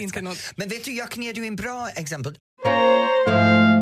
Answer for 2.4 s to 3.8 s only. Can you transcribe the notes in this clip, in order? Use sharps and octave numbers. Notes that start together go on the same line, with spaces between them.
A#3 C#4 F4 C5 C#5 A#5
G#2 F3 G#3 A3 E4 F5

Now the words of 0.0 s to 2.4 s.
är inte vätska. något- Men vet du, jag kan ge dig en bra exempel.